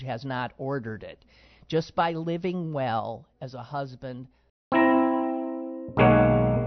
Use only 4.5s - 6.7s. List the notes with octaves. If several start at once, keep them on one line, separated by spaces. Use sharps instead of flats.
C4 E4 A#5
B1 D#3 G#3 A#3 C#5 F#5